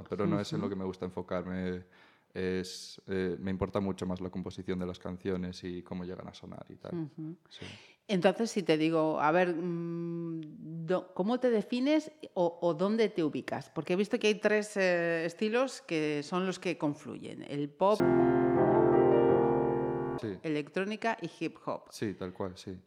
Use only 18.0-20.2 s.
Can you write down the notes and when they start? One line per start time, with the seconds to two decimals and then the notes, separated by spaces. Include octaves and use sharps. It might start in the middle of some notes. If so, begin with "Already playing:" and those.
Already playing: D2 C3 F3 F4
18.19 F4
18.55 D2 C3 F3 C4 D#4 G4
18.74 F4 A4
18.92 G4 A#4
19.11 A#4 D5
19.29 D2 C3 F3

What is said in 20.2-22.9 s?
Sí. electrónica y hip hop. Sí, tal cual, sí.